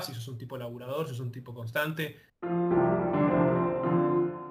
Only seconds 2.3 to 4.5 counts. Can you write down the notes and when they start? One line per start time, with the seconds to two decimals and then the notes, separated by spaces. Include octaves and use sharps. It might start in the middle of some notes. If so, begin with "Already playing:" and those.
2.42 F3 F4
2.71 C2 C3 F3 G3 G4
2.99 G3 G4
3.13 D3 D4
3.28 C2 C3 F3 C4
3.56 C4
3.83 D3 F3 F4